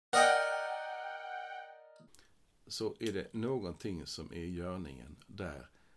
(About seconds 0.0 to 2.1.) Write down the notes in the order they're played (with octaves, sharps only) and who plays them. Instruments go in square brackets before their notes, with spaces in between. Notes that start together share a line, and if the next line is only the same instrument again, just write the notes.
[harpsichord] A#4 D5 D#5 [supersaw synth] F#5 G5